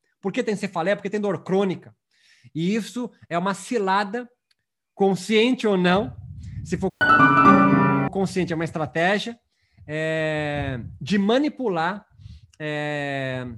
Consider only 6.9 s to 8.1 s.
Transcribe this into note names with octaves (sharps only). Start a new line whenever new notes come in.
F#6
E6
C#3 D6
E6
G3 C#4 D6
C#3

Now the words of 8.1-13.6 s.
consciente, é uma estratégia é, de manipular é,